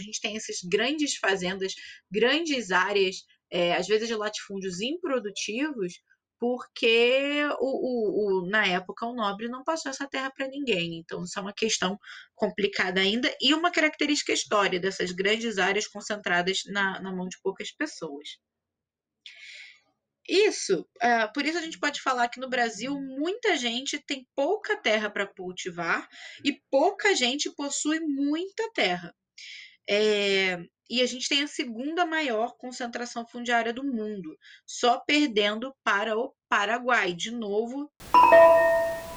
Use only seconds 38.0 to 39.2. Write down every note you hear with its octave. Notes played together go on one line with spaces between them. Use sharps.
B5
A#5
E5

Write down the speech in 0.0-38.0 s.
a gente tem essas grandes fazendas, grandes áreas é, às vezes de latifúndios improdutivos, porque o, o, o, na época o nobre não passou essa terra para ninguém. Então, isso é uma questão complicada ainda e uma característica histórica dessas grandes áreas concentradas na, na mão de poucas pessoas. Isso, uh, por isso a gente pode falar que no Brasil muita gente tem pouca terra para cultivar e pouca gente possui muita terra. É, e a gente tem a segunda maior concentração fundiária do mundo, só perdendo para o Paraguai, de novo,